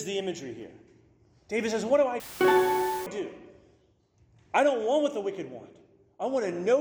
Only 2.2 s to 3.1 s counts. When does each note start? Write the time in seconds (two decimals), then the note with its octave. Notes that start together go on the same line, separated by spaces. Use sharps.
2.41 F#4
2.44 C#5
2.48 A5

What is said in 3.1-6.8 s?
do? I don't want what the wicked want. I want to know